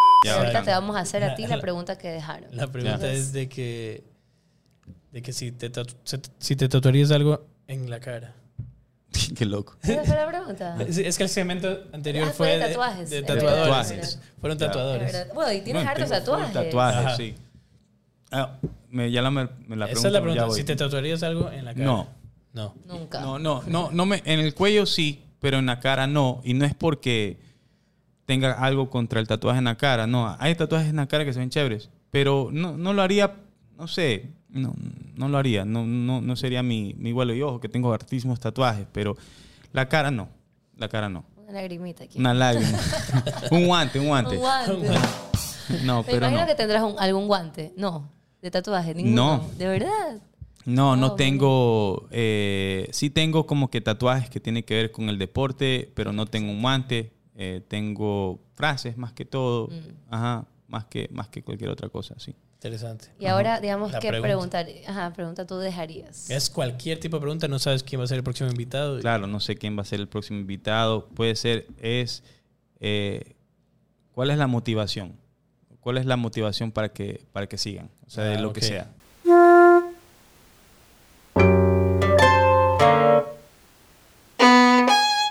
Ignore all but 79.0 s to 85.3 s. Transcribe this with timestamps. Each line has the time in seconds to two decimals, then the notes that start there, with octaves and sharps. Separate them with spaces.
79.26 F4
81.36 F#2 G4 D7
82.02 G3
82.19 C5 A5
82.79 D3 A#3 C#4
84.38 B3
84.88 G#5